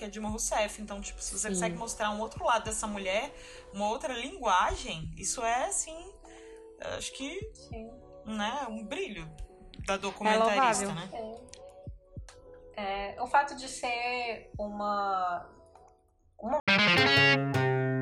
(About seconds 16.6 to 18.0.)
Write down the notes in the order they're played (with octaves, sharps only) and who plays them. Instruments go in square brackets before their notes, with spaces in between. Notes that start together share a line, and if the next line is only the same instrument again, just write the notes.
[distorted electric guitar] G3
G#3
F3
[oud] C#3 [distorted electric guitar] C4
[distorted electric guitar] C#4
[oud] C#3
C3